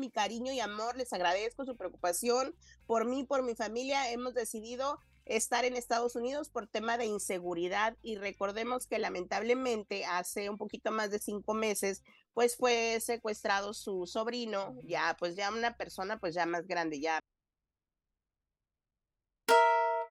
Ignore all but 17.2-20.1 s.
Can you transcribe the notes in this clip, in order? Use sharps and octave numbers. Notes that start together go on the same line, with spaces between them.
A#4 E5